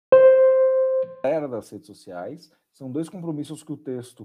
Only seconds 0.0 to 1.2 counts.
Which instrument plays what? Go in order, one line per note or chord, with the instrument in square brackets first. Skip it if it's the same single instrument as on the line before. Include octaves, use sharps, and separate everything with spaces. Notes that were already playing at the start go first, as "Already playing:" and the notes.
[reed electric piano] C5